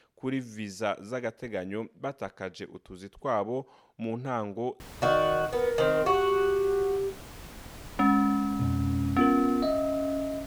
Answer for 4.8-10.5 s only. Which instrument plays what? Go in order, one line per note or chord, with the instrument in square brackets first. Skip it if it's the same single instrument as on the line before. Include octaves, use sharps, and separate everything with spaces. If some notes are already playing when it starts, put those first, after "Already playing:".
[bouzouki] D#3 F#4 [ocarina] D5
[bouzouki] B3 [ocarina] A#4
[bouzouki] D#3 C4
[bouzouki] F#4 [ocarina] G4
[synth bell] G#3 C#4
[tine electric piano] F2 B2
[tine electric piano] B3 F4 A#4 [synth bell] C#4
[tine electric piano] D#5 E5